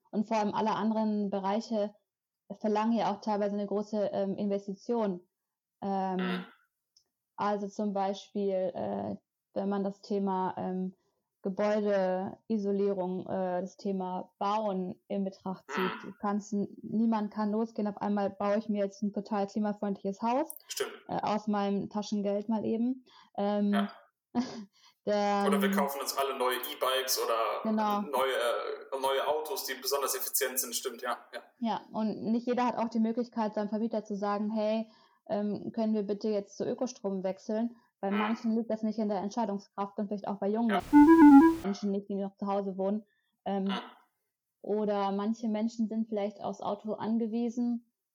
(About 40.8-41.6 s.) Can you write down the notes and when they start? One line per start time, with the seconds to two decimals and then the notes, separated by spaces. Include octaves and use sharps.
40.92 D4
41.07 E4
41.17 E4
41.22 D4
41.31 C#4
41.41 E4